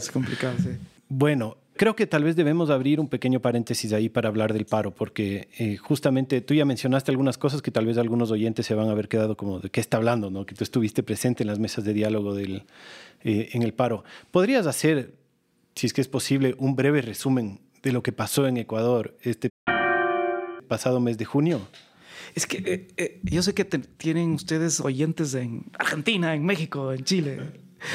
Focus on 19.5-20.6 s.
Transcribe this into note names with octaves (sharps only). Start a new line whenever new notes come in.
F4 F#4 D5 G5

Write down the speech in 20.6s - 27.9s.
pasado mes de junio? Es que eh, yo sé que tienen ustedes oyentes en Argentina, en México, en Chile.